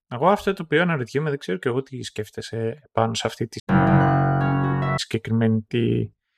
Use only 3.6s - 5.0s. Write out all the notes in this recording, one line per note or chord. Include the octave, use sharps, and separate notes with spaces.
F#1
F#1
F#6
C#4
F#4
E5